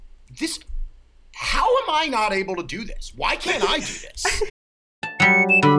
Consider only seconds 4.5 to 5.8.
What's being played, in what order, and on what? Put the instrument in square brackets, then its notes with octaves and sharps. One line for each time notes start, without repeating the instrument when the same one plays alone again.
[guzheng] A5
[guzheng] F#3 G3 [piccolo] C#7
[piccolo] E7
[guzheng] D3 [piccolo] B5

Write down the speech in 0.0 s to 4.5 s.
this. How am I not able to do this? Why can't I do this?